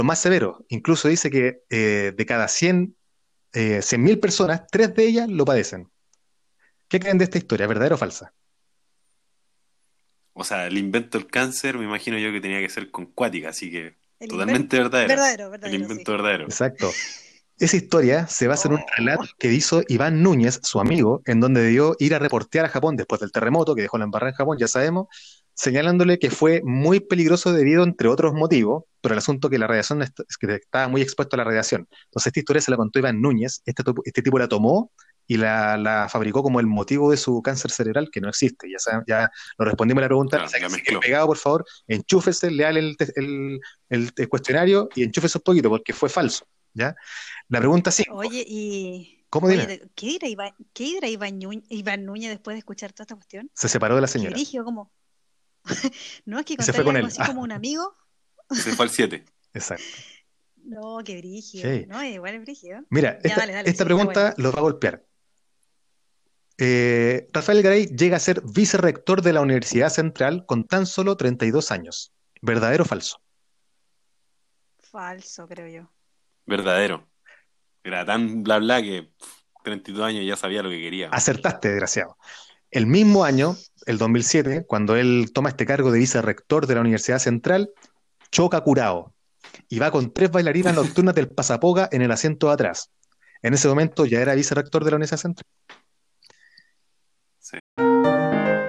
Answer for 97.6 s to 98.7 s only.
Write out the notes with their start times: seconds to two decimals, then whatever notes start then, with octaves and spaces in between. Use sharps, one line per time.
97.78 C3 A#4
98.04 D#3 D5
98.32 G#3
98.45 C5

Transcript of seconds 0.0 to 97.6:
los más severos. Incluso dice que eh, de cada 100 eh, 100.000 personas, tres de ellas lo padecen. ¿Qué creen de esta historia? ¿Verdadera o falsa? O sea, el invento del cáncer, me imagino yo que tenía que ser con cuática, así que El totalmente verdadero. Verdadero, El verdadero. invento sí. verdadero. Exacto. Esa historia se basa en un relato que hizo Iván Núñez, su amigo, en donde debió ir a reportear a Japón después del terremoto que dejó la embarrada en Japón, ya sabemos, señalándole que fue muy peligroso debido, entre otros motivos, pero el asunto que la radiación est- es que estaba muy expuesto a la radiación. Entonces esta historia se la contó Iván Núñez, este, este tipo la tomó y la, la fabricó como el motivo de su cáncer cerebral, que no existe. Ya, saben- ya lo respondimos a la pregunta. O sea, que si pegado, por favor, enchúfese, leale el, te- el, el- el cuestionario y enchúfese un poquito, porque fue falso. ¿ya? La pregunta 5. Oye, y. ¿Cómo oye, dirá? ¿qué dirá Iván, qué dirá Iván, Núñez después de escuchar toda esta cuestión? Se separó de la señora. brígido, como. no, es que se fue con algo él. así Ah. como un amigo. Se fue al 7. Exacto. No, qué brígido. Sí. No, igual es brígido. Mira, Ya, esta, dale, dale, esta sí, pregunta está los va a golpear. Eh, Rafael Garay llega a ser vicerrector de la Universidad Central con tan solo 32 años. ¿Verdadero o falso? Falso, creo yo. Verdadero. Era tan bla bla que pff, 32 años ya sabía lo que quería. Acertaste, desgraciado. El mismo año, el 2007, cuando él toma este cargo de vicerrector de la Universidad Central, choca curado y va con tres bailarinas nocturnas del Pasapoga en el asiento de atrás. En ese momento ya era vicerrector de la Universidad Central. Sí.